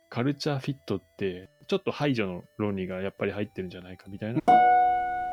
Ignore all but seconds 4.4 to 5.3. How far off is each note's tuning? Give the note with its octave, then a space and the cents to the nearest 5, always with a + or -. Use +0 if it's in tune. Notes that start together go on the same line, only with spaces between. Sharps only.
F#5 -20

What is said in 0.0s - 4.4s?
カルチャーフィットって、ちょっと排除の論理がやっぱり入ってるんじゃないかみたいな。